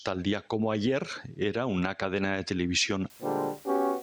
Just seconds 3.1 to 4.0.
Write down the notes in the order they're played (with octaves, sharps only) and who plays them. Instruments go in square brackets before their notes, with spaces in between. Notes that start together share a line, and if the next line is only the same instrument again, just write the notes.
[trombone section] A#2 D3 G3 G#3 C5
B3 C#4 F#4 G4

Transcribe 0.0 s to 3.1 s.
tal día como ayer era una cadena de televisión